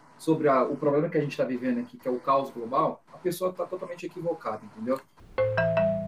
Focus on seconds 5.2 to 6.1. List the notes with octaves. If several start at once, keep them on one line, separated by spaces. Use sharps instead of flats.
A2 C5
E3 E5
G3 E5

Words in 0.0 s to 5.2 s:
sobre a, o problema que a gente está vivendo aqui, que é o caos global, a pessoa está totalmente equivocada, entendeu?